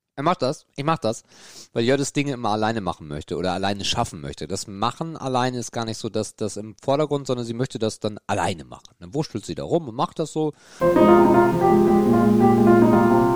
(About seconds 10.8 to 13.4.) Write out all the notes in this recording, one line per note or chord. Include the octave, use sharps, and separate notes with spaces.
F3 C5
G#3 D#4
F4
C3
D#4
C3 F4
F3
G4
G#3
G#3 G4
A#2
F4
G#3
A#2 G4
G#3
F4
A#2
D#4
G3 F4
C3